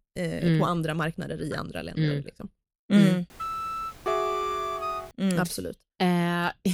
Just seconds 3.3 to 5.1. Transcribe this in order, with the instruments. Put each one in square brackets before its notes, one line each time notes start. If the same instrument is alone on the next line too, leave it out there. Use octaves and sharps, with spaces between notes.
[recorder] E6
[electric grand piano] F#4 G#4 E5 [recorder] D6
[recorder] D#6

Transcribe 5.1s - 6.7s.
Mm. Absolut. Eh,